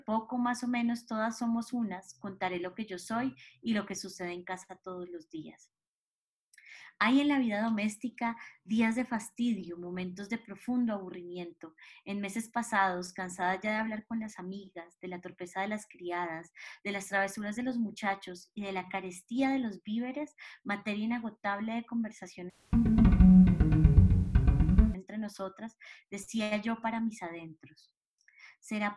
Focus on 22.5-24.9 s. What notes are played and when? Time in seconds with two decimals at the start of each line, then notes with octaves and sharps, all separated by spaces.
22.73 A#3
22.85 A3
22.98 A3
23.05 F#3
23.12 F3
23.20 F#3
23.47 F3
23.60 D#3
23.72 D#3
23.84 C#3
23.97 F#2
24.10 F#2
24.35 C3
24.47 C#3
24.60 D#3
24.69 F#3
24.78 A3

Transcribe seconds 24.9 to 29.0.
entre nosotras, decía yo para mis adentros. ¿Será